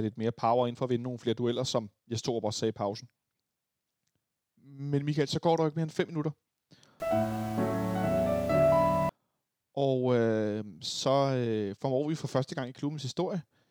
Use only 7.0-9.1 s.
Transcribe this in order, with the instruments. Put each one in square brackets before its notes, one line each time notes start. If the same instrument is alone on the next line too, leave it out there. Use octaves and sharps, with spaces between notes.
[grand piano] E5
A2 F#5
F#3 A3 C#4
F#5
E2 E5
D5
D3 F#3 E5
B5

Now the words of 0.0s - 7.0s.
lidt mere power ind for at vinde nogle flere dueller, som jeg stod også sagde i pausen. Men Michael, så går der ikke mere end 5 minutter.